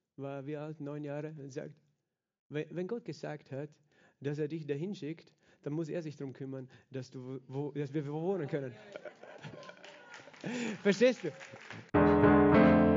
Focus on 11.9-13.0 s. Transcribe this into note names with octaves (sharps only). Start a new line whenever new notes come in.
E2 D3 G#3
E2 D3 G#3
F2 D3 A3 C4